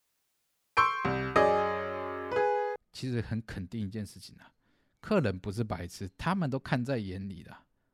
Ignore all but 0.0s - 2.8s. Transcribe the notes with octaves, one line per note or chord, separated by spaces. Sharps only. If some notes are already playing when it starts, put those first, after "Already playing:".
C6 C#6 E6 G6 D7
C2
F#2 G#4 D5 D#5 D#6
G#4 B4